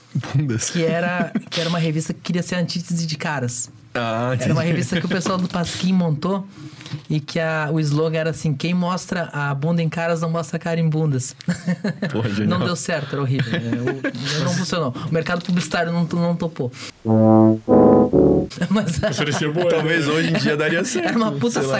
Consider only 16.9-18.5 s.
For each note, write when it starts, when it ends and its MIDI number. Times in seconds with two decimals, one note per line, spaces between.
17.07 17.50 45
17.69 18.03 39
17.69 18.03 45
17.69 18.03 56
17.69 18.03 59
18.12 18.41 33
18.12 18.41 38
18.12 18.41 49
18.12 18.41 54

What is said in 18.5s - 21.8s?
Mas boa. Talvez né? hoje em dia daria certo. era uma puta sei lá.